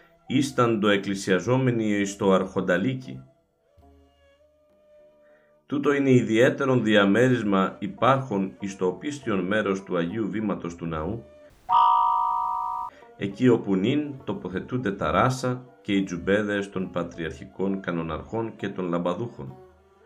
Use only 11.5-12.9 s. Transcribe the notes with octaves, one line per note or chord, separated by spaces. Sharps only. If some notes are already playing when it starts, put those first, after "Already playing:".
F#5 A#5 B5 D6 D#6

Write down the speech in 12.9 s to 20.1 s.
εκεί όπου νυν τοποθετούνται τα ράσα και οι τζουμπέδες των πατριαρχικών κανοναρχών και των λαμπαδούχων.